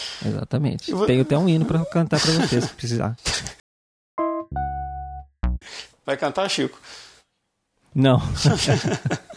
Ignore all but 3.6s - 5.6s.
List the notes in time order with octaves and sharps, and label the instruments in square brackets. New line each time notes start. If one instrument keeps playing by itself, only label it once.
[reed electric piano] E4 D#5 C6
C#2 F#5
[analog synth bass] B1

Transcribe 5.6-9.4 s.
Vai cantar, Chico? Não.